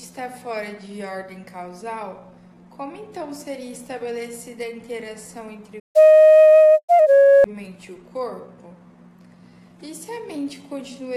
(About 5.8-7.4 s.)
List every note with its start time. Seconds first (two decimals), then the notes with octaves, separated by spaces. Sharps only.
5.96 D#5
6.89 F5
6.99 D#5
7.08 C#5